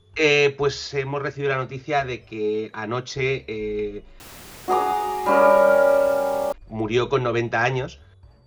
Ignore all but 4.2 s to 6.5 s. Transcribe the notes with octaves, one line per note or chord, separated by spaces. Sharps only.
F#4 G#4 A#5 D6
G3 C#4 A#4